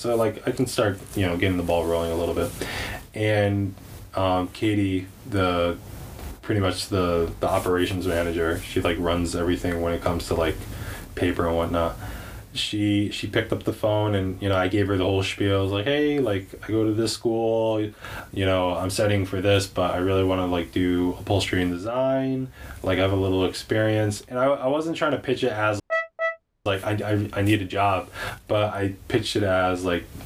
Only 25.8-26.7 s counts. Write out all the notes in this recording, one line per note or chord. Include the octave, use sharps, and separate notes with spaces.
E5
E5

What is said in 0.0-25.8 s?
So like I can start you know getting the ball rolling a little bit, and um, Katie, the pretty much the the operations manager, she like runs everything when it comes to like paper and whatnot she she picked up the phone and you know I gave her the whole spiel. I was like, hey, like I go to this school, you know I'm studying for this, but I really want to like do upholstery and design. Like I have a little experience, and I, I wasn't trying to pitch it as